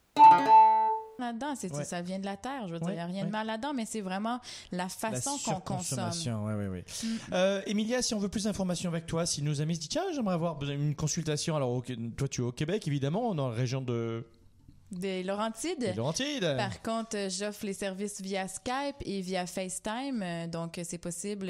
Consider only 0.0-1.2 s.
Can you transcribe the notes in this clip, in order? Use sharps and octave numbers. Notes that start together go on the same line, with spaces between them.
D4
E3
F3
C#4
A3